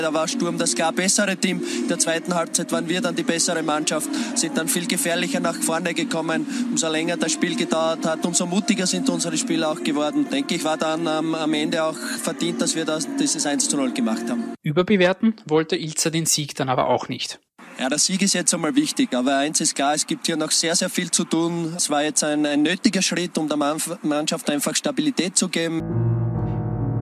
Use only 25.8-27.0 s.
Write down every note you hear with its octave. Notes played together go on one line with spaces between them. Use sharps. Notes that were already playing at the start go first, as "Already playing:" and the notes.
Already playing: A1
A#2 F3
G#1 A#2
C#3